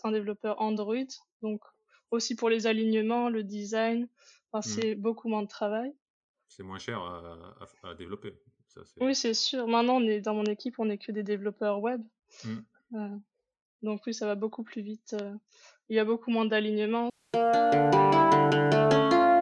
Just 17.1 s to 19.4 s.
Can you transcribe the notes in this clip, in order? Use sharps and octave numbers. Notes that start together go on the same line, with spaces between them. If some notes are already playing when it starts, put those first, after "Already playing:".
A#3
D4
D3
G3
E4
D3
D3
A3
C#4
F4